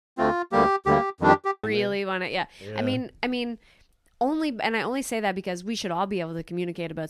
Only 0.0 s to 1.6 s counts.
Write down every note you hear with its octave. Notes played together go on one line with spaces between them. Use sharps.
D2 D3 A3 C4 F4
D2 D3 G3 A#3 G4
D2 D3 G3 A#3 G4
F2 D#3 G3 D4
G4
G4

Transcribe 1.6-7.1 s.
really want to yeah. Yeah. I mean I mean only and I only say that because we should all be able to communicate about